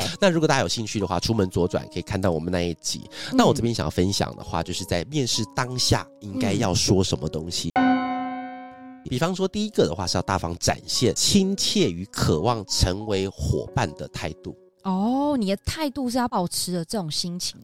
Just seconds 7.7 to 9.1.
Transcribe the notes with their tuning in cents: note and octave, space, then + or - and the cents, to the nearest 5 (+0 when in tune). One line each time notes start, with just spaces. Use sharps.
C4 -15 F#5 +0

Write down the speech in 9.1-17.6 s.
嗯、比方说，第一个的话是要大方展现亲切与渴望成为伙伴的态度。哦，你的态度是要保持的这种心情。